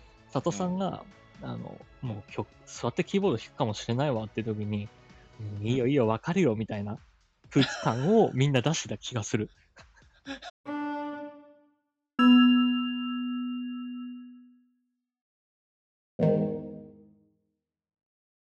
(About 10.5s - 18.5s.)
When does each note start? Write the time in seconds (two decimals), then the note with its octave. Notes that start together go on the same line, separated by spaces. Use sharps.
10.66 D4
12.19 B3 E6 G#6 F7
16.19 E2 G#2 D#3